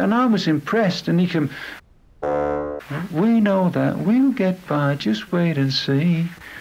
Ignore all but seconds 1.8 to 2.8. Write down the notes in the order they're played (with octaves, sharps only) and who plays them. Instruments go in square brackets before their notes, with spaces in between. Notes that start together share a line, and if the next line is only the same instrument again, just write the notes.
[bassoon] D2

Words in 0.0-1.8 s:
And I was impressed. And he came,